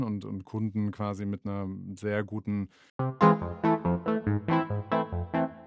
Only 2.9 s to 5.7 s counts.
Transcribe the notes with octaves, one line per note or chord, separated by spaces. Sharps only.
C3
E3 G#3 C4 F4
F2
E3 A3
F2
E3 A3
G#2
E3 A3 C4 E4
G#2
E3 A3 C4 E4
F2
E3 A3 C4